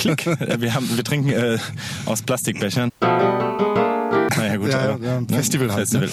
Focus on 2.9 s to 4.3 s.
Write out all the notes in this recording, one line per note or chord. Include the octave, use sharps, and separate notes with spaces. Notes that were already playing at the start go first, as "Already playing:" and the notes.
B2 F3 A3 B3
G3 B3 D#5
A3
G#3 B3
A3 A#3 D4 G#4
E3 G4 A#4